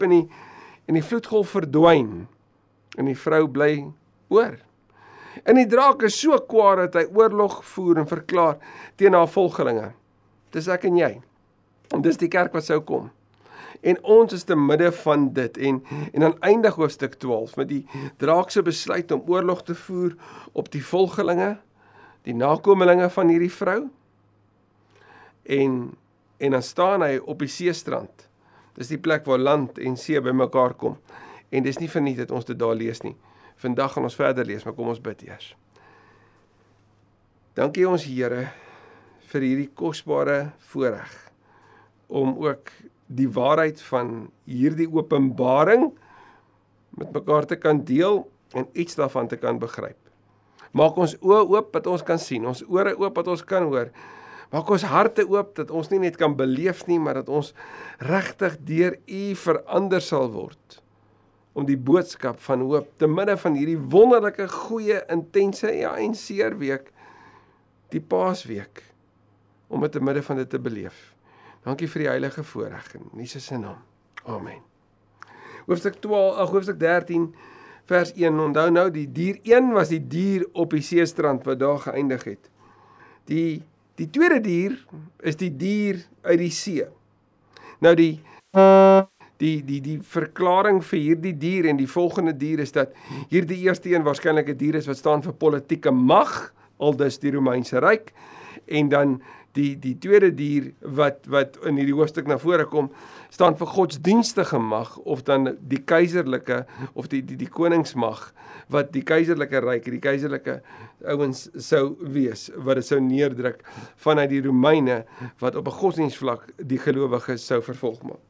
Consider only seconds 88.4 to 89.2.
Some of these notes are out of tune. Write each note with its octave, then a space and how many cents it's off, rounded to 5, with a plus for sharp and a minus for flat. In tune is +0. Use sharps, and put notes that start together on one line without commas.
G3 -30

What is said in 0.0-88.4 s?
en die en die vloedgolf verdwyn en die vrou bly oor. En die draak is so kwaad dat hy oorlog voer en verklaar teen haar volgelinge dis ek en jy En dis die kerk wat sou kom. En ons is te midde van dit en en dan eindig hoofstuk 12 met die draak se besluit om oorlog te voer op die volgelinge, die nakommelinge van hierdie vrou. En en dan staan hy op die seestrand. Dis die plek waar land en see bymekaar kom. En dis nie verniet dat ons dit daar lees nie. Vandag gaan ons verder lees, maar kom ons bid eers. Dankie ons Here vir hierdie kosbare voorreg om ook die waarheid van hierdie openbaring met mekaar te kan deel en iets daarvan te kan begryp. Maak ons oë oop dat ons kan sien, ons ore oop dat ons kan hoor. Maak ons harte oop dat ons nie net kan beleef nie, maar dat ons regtig deur U verander sal word om die boodskap van hoop te midde van hierdie wonderlike goeie intense ja en seer week die Paasweek om dit te midde van dit te beleef. Dankie vir die heilige voorreg in Jesus se naam. Amen. Hoofstuk 12, ag hoofstuk 13 vers 1. Onthou nou die dier 1 was die dier op die seestrand wat daar geëindig het. Die die tweede dier is die dier uit die see. Nou die